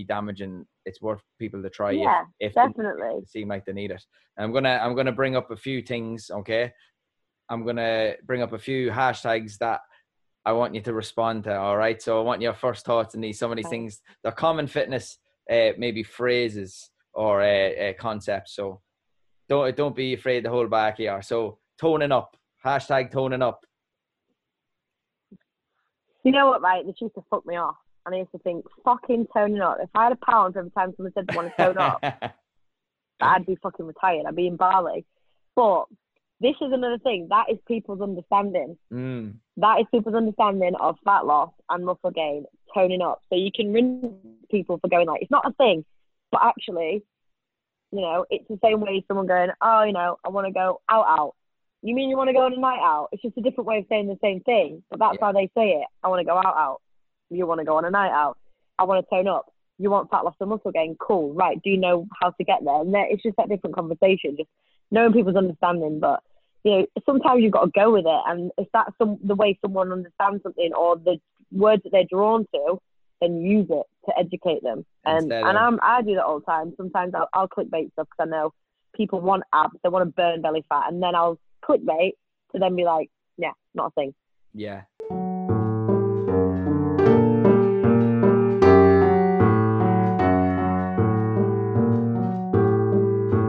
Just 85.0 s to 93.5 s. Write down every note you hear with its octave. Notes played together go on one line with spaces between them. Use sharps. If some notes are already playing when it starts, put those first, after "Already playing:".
Already playing: A4
F#3
A2
G3
F#2 A#4
D3
G4
A#2 A4
G3
A#2
G3
F#2 G4
F#3
A2
F#3
F#2 F#4
F#3
A2
G3
A#2
F#3
A2 G4
G3
A2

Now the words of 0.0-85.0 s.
damaging. It's worth people to try. Yeah, if, if definitely. Seem like they need it. And I'm gonna I'm gonna bring up a few things. Okay, I'm gonna bring up a few hashtags that I want you to respond to. All right. So I want your first thoughts on these. Some of these okay. things. They're common fitness, uh, maybe phrases or uh, uh, concepts. So don't don't be afraid to hold back here. So toning up Hashtag toning up. You know what, right? This used to fuck me off. And I used to think, fucking toning up. If I had a pound for every time someone said they want to tone up, I'd be fucking retired. I'd be in Bali. But this is another thing. That is people's understanding. Mm. That is people's understanding of fat loss and muscle gain, toning up. So you can rinse people for going like, it's not a thing. But actually, you know, it's the same way someone going, oh, you know, I want to go out, out. You mean you want to go on a night out? It's just a different way of saying the same thing, but that's yeah. how they say it. I want to go out, out. You want to go on a night out. I want to tone up. You want fat loss and muscle gain. Cool, right? Do you know how to get there? And it's just that different conversation, just knowing people's understanding. But you know, sometimes you've got to go with it, and if that's some, the way someone understands something or the words that they're drawn to, then use it to educate them. And Instead and I'm, I do that all the time. Sometimes I'll, I'll clickbait stuff because I know people want abs, they want to burn belly fat, and then I'll clickbait to then be like, yeah, not a thing. Yeah.